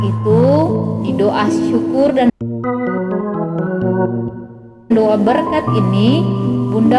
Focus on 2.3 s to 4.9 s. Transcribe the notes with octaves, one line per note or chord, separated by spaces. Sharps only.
A#2
B3
F#3
G#3
E3
F#3
A#2